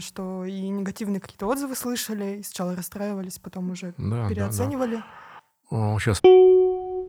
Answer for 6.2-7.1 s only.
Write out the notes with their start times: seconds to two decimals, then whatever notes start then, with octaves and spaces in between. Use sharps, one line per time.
6.24 F#4